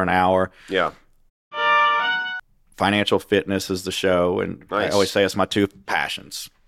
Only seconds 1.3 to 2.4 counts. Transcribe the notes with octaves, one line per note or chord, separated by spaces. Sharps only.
A#4 D5
F#5